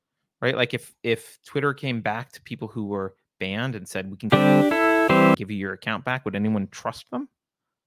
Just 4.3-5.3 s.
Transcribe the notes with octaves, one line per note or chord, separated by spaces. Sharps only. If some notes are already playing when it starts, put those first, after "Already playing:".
D3 G3 C4 D4 G4
E4 A4
E3 G3 C4 G4 C5